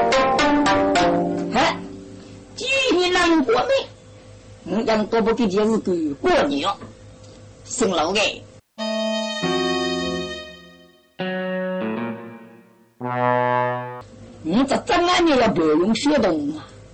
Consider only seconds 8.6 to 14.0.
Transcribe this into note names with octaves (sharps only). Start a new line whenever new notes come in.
A3 D#5
F2 F3 F#4
D2
F#3
A2
A#2
B2